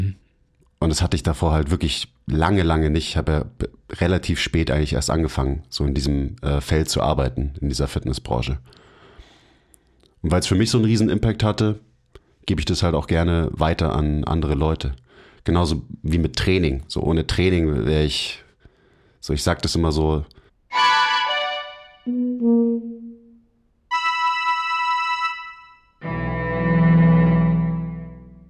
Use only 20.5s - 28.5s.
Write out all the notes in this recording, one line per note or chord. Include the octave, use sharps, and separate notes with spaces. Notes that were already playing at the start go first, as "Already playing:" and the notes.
A5 B5 C#6 D6 F#6 G#6
D5 F#5
B3
A#3
B5 E6
B1 E3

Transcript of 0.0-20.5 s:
Und das hatte ich davor halt wirklich lange, lange nicht. Ich habe ja relativ spät eigentlich erst angefangen, so in diesem äh, Feld zu arbeiten, in dieser Fitnessbranche. Und weil es für mich so einen riesen Impact hatte, gebe ich das halt auch gerne weiter an andere Leute. Genauso wie mit Training. So ohne Training wäre ich, so ich sage das immer so